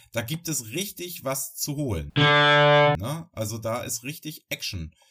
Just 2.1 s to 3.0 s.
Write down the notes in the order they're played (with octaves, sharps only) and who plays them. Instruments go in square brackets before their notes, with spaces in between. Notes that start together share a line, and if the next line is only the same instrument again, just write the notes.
[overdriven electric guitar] D3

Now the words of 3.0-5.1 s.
Ne? Also da ist richtig Action